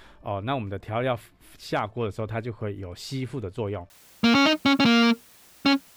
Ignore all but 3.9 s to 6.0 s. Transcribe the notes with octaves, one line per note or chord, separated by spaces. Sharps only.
A#3
C#4
D#4
C#4
C#4
A#3
C#4